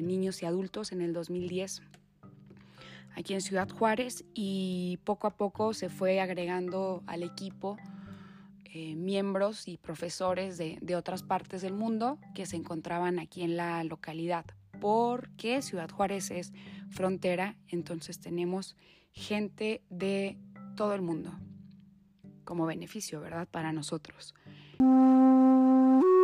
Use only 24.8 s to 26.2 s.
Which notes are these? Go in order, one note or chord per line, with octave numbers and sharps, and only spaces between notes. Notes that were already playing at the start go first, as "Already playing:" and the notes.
Already playing: C4
F#4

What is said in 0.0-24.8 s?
niños y adultos en el 2010 aquí en Ciudad Juárez y poco a poco se fue agregando al equipo eh, miembros y profesores de, de otras partes del mundo que se encontraban aquí en la localidad porque Ciudad Juárez es frontera, entonces tenemos gente de todo el mundo como beneficio, ¿verdad? Para nosotros.